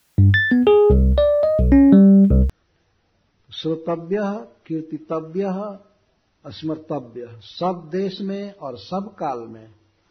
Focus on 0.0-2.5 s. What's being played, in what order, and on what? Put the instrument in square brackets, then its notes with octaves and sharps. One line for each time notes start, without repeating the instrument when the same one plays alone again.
[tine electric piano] G2
A6
B3
G#4
C2
D5
D#5
B1
C#4
G3
C2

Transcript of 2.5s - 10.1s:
श्रोतव्य, कीर्तितव्य स्मर्तव्य सब देश में और सब काल में,